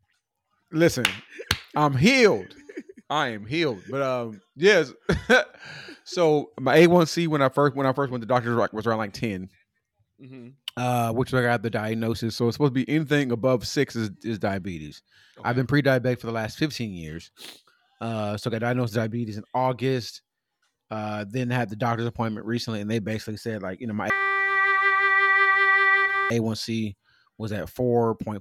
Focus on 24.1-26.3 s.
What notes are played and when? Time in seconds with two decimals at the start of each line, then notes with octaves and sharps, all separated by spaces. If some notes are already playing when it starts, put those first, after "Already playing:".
Already playing: G4
26.08 G4